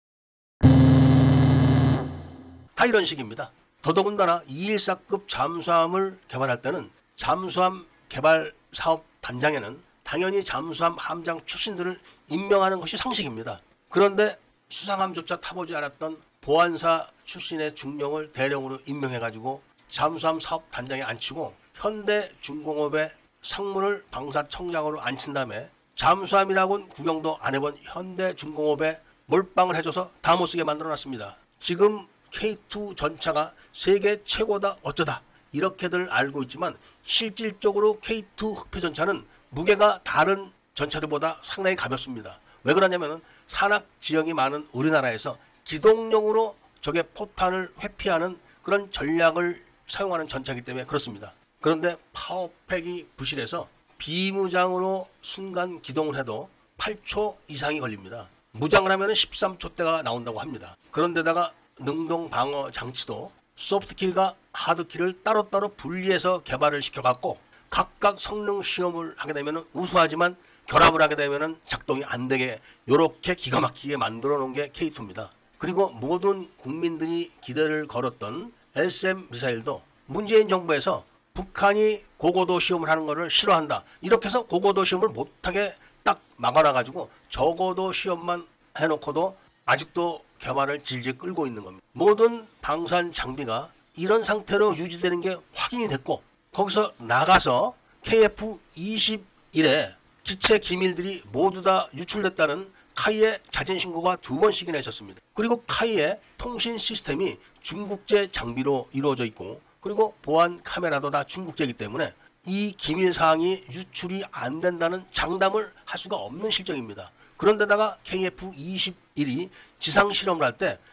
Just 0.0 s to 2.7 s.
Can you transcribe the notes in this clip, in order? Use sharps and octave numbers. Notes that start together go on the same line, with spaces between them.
F2 B2 D3 C4